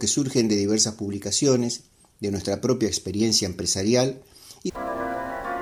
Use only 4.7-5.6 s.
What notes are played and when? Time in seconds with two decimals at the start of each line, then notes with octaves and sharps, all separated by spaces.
4.75 G3 A#3 C4 E4
4.87 A#2
5.00 B4
5.14 C3
5.29 C#4 B5
5.44 A#3 F4 F#4